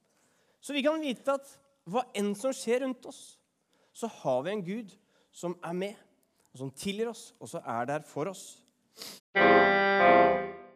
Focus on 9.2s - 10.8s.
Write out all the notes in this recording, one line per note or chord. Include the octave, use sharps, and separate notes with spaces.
E2 C3 F3 G3
E2 C3 F3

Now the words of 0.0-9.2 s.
Så vi kan vite at hva enn som skjer rundt oss, så har vi en Gud som er med, og som tilgir oss, og som er der for oss.